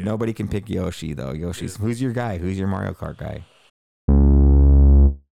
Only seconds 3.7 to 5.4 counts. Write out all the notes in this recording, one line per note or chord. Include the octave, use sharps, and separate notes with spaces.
C#2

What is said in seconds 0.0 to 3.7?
Nobody can pick Yoshi though. Yoshi's who's your guy? Who's your Mario Kart guy?